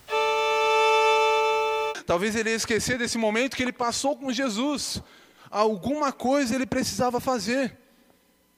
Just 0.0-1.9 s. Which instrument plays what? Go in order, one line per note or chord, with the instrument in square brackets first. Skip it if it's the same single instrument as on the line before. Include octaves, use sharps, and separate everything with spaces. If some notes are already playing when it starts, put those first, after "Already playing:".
[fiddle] A4 D5